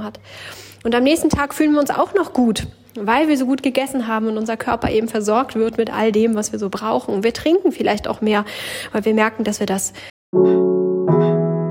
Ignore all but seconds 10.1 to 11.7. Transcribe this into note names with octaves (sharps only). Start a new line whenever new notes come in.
F#3 A3 C#4 E4
E3 B3 E4 G#4